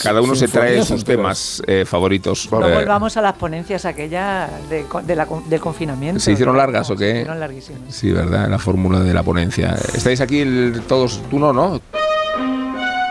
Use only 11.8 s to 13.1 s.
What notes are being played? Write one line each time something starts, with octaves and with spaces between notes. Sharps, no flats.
D#5
C4
F#5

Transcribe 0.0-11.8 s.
Cada uno se trae sus enteras. temas eh, favoritos. No Eh, volvamos a las ponencias aquella de, co- de la con- del confinamiento. ¿Se hicieron largas o qué? Se hicieron larguísimas. Sí, ¿verdad? La fórmula de la ponencia. ¿Estáis aquí el- todos? Tú no, ¿no?